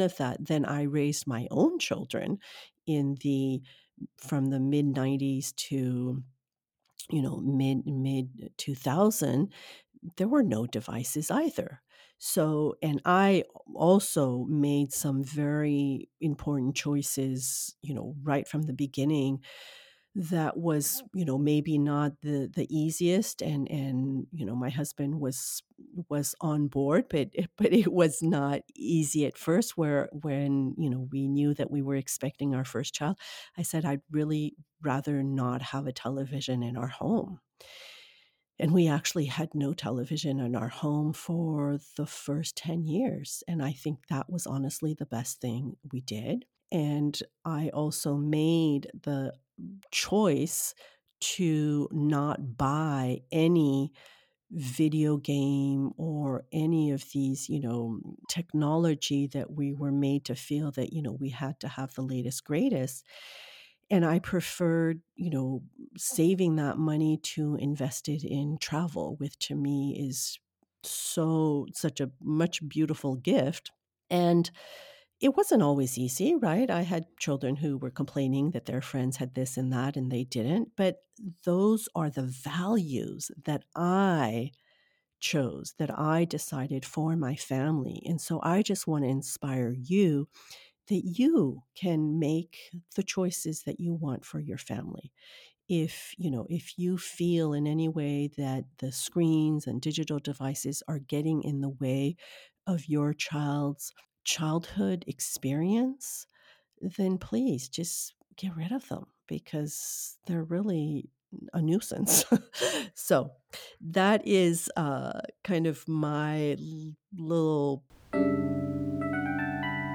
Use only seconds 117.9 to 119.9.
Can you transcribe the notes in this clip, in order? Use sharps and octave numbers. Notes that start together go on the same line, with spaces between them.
F#2 C#3 G3 D4 E5
E5
F#5
G5
A5
B5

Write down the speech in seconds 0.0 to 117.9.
of that. Then I raised my own children in the from the mid 90s to you know mid mid 2000 there were no devices either. So, and I also made some very important choices, you know, right from the beginning that was you know maybe not the the easiest and and you know my husband was was on board but but it was not easy at first where when you know we knew that we were expecting our first child i said i'd really rather not have a television in our home and we actually had no television in our home for the first 10 years. And I think that was honestly the best thing we did. And I also made the choice to not buy any video game or any of these, you know, technology that we were made to feel that, you know, we had to have the latest, greatest and I preferred, you know, saving that money to invest it in travel, which to me is so such a much beautiful gift. And it wasn't always easy, right? I had children who were complaining that their friends had this and that and they didn't, but those are the values that I chose, that I decided for my family. And so I just want to inspire you that you can make the choices that you want for your family. If, you know, if you feel in any way that the screens and digital devices are getting in the way of your child's childhood experience, then please just get rid of them because they're really a nuisance. so that is uh, kind of my little